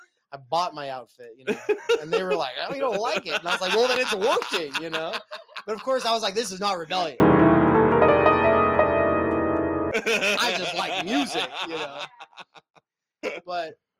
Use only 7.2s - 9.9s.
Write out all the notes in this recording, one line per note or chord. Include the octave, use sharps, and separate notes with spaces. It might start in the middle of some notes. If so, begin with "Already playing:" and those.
Already playing: F1 D#2 C#3 E3 G3 D#4
E4
A4
A#4
D#5
D5
D#5
E5
D#5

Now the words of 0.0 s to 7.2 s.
i bought my outfit you know and they were like oh you don't like it and i was like well then it's working you know but of course i was like this is not rebellion.